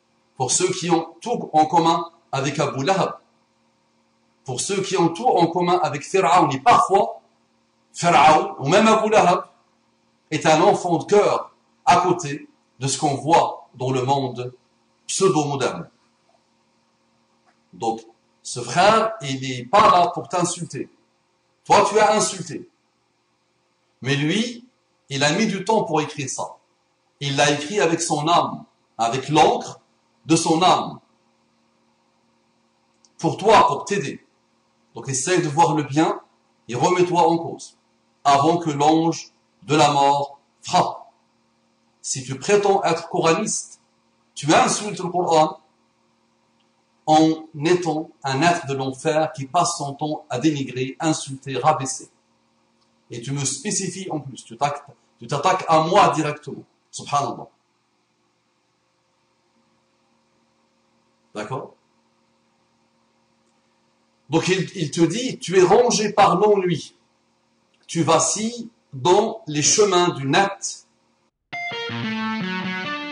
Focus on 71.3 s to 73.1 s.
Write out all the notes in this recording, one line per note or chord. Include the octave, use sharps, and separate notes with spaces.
F5
A#4
A#2
A3
F#3
F#3
D4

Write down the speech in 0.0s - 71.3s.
pour ceux qui ont tout en commun avec Abu Lahab, pour ceux qui ont tout en commun avec Pharaon. Et parfois, Pharaon, ou même Abu Lahab, est un enfant de cœur à côté de ce qu'on voit dans le monde pseudo-moderne. Donc, ce frère, il n'est pas là pour t'insulter. Toi, tu as insulté. Mais lui, il a mis du temps pour écrire ça. Il l'a écrit avec son âme, avec l'encre de son âme. Pour toi, pour t'aider. Donc essaye de voir le bien et remets-toi en cause. Avant que l'ange de la mort frappe. Si tu prétends être coraniste, tu insultes le Coran en étant un être de l'enfer qui passe son temps à dénigrer, insulter, rabaisser. Et tu me spécifies en plus, tu t'attaques à moi directement. Subhanallah. D'accord? Donc il, te dit, tu es rangé par l'ennui. Tu vacilles dans les chemins du net